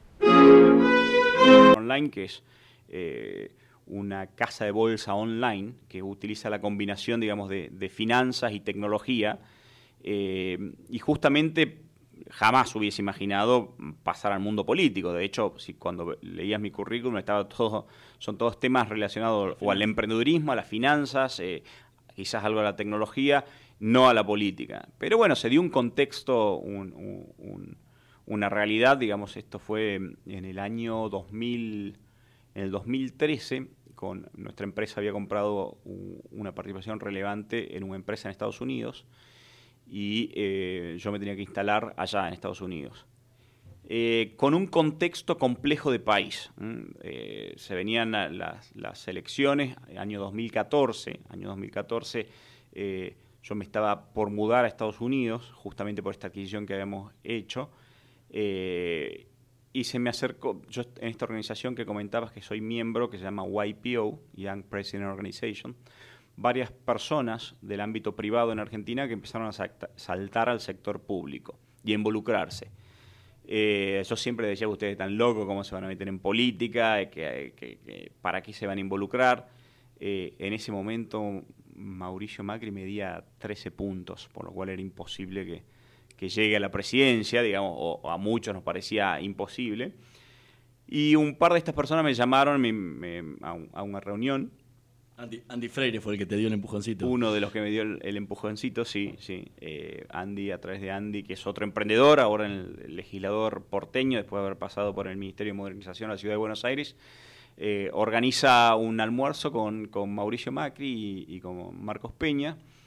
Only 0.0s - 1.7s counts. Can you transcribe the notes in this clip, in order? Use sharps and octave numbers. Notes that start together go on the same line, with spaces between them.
F3 A#3 C#4 G#4
B4
E3 G#3 C4 C5